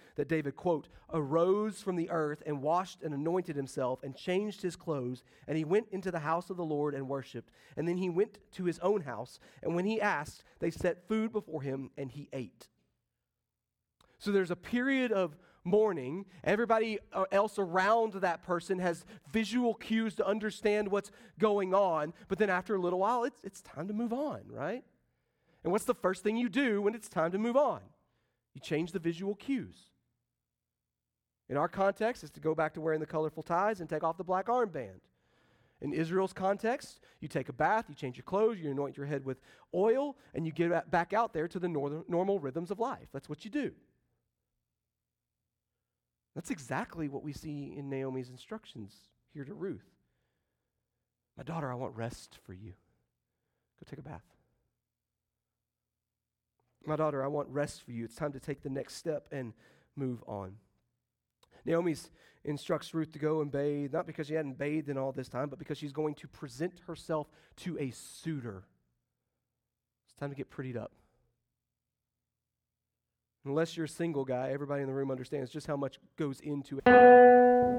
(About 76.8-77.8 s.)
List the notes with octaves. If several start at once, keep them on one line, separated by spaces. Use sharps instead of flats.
B3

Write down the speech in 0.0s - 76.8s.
that David, quote, arose from the earth and washed and anointed himself and changed his clothes, and he went into the house of the Lord and worshiped. And then he went to his own house, and when he asked, they set food before him, and he ate. So there's a period of mourning. Everybody uh, else around that person has visual cues to understand what's going on. But then after a little while, it's, it's time to move on, right? And what's the first thing you do when it's time to move on? You change the visual cues. In our context, it's to go back to wearing the colorful ties and take off the black armband. In Israel's context, you take a bath, you change your clothes, you anoint your head with oil, and you get back out there to the normal rhythms of life. That's what you do. That's exactly what we see in Naomi's instructions here to Ruth. My daughter, I want rest for you. Go take a bath. My daughter, I want rest for you. It's time to take the next step and move on. Naomi instructs Ruth to go and bathe, not because she hadn't bathed in all this time, but because she's going to present herself to a suitor. It's time to get prettied up. Unless you're a single guy, everybody in the room understands just how much goes into